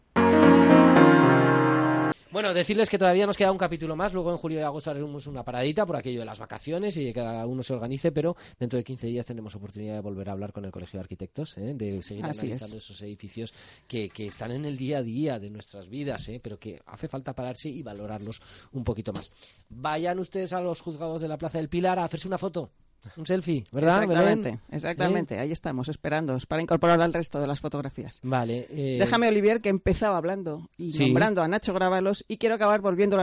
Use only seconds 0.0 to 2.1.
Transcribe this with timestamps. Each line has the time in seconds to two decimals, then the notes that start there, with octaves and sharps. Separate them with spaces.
0.16 F#2 A#3 C#4
0.33 D#4
0.43 F3 A#3 C#4
0.69 F3 C4 D#4
0.96 D#3 C#4 F4
1.23 C3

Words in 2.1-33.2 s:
Bueno, decirles que todavía nos queda un capítulo más. Luego en julio y agosto haremos una paradita por aquello de las vacaciones y que cada uno se organice, pero dentro de 15 días tenemos oportunidad de volver a hablar con el Colegio de Arquitectos, ¿eh? de seguir analizando esos edificios que, que, están en el día a día de nuestras vidas, ¿eh? pero que hace falta pararse y valorarlos un poquito más. Vayan ustedes a los juzgados de la Plaza del Pilar a hacerse una foto un selfie, ¿verdad? Exactamente, exactamente. Ahí estamos, esperando para incorporar al resto de las fotografías. Vale. Eh, Déjame, Olivier, que empezaba hablando y nombrando a Nacho Grábalos y quiero acabar volviéndolo